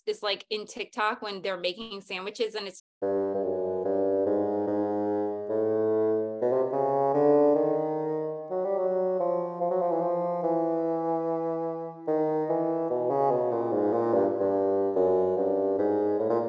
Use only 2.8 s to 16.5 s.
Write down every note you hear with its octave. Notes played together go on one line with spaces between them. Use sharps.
G2
G2
F#2
G2
G#2
G#2
A2
B2
C3
C#3
D3
D#3
F#3
G3
F#3
F3
F3
F#3
F3
E3
F3
E3
D#3
E3
B2
C#3
B2
A#2
G#2
A#2
G2
G2
F#2
G2
G#2
A2
A#2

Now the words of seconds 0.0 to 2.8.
is like in TikTok when they're making sandwiches and it's